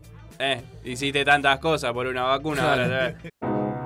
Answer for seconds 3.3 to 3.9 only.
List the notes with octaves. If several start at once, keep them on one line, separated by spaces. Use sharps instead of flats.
C#2 G#2 B2 G#3 B3 D#4 F#4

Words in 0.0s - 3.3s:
Eh, hiciste tantas cosas por una vacuna, ahora,